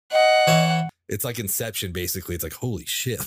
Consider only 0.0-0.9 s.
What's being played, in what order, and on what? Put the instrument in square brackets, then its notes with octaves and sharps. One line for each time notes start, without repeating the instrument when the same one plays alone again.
[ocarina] D#5 [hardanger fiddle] F#5
[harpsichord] E3 C#5 E5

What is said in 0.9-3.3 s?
it's like Inception. Basically, it's like holy shit.